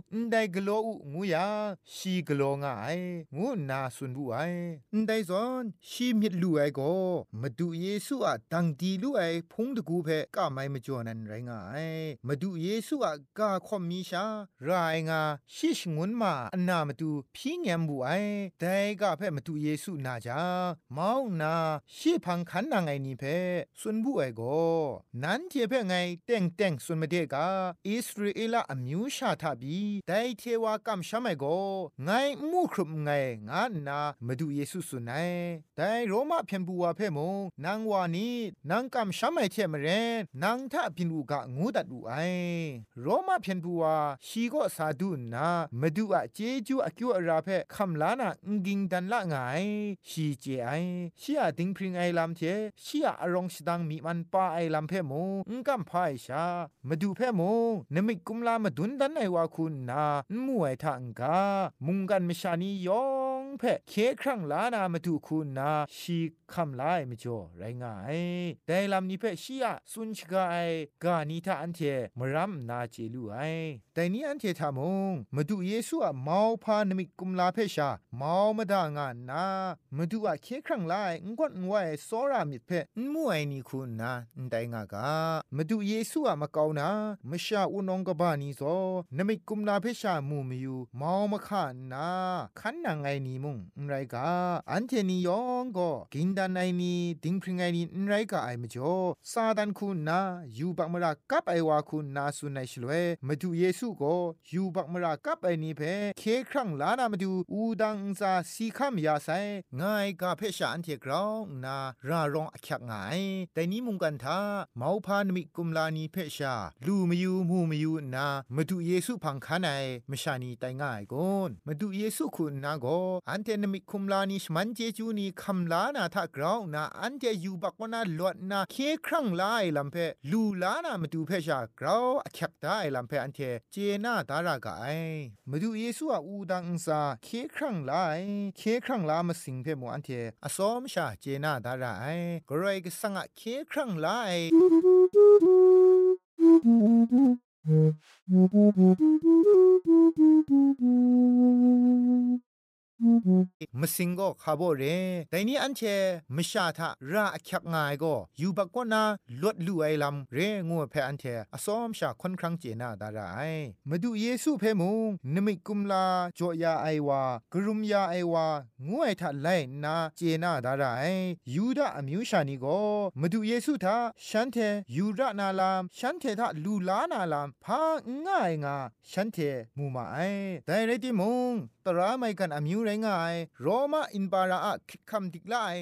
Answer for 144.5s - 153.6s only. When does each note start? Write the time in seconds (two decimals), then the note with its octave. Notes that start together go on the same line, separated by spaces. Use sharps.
144.51 E4
144.60 F#4
144.70 E4
144.83 F#4
145.14 G#4
145.41 E4
145.46 F#4
146.40 E4
146.64 A#3
146.80 G#3
146.87 A#3
147.11 B3
147.18 C#4
147.26 B3
147.66 D#3
148.29 F#3
148.53 G#3
148.76 F#3
148.99 D#4
149.23 E4
149.44 G#4
149.54 F#4
149.86 E4
150.18 D#4
150.49 C#4
150.80 B3
153.01 A#3
153.24 F#3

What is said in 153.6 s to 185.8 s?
มาสิงก็คาโบเรแต่นี้อันเทมชาทาราอักง่ายก็อยู่บักวนาลวดลู่ไอลำเรงัวเพอันเทอสอมชาค่อนครั้งเจนาดาราไอมาดูเยซูเพมุงนมิกุมลาจอยาไอวากรุมยาไอวางูไอทัดไลนาเจนาดาราไอยูดาอมิวชานีก็มาดูเยซูทาฉันเทยูรานาลามฉันเททาลูลานาลามพาง่ายงาฉันเทมูมาไอแต่ไรติมงราไม่กันอามิวไรงายโรมาอินบาราอะคิดคำดิกไล